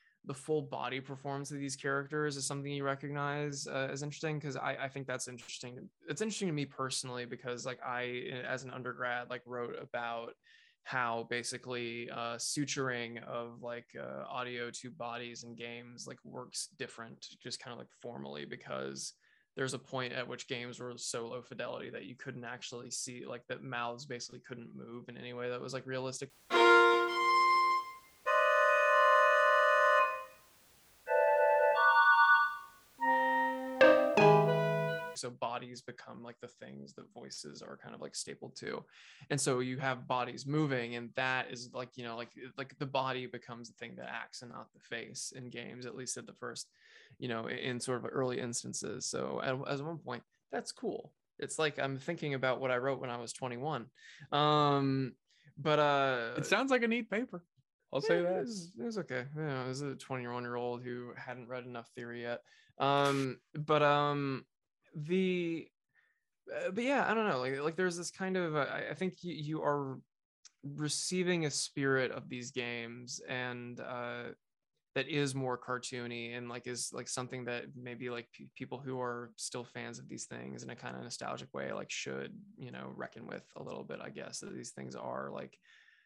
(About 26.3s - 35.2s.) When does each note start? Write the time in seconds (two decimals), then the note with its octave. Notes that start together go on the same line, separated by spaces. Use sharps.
26.50 F4 A#4
27.08 C6
28.26 B4 C5 D5 D#5
31.08 B4 C5 D5 E5 A5
31.75 A#5 C#6 D6 F#6
33.01 C4 A#5
33.81 D#4 C5 D5 E5
34.17 D#3 G#3 G4 G#5 B5
34.47 B4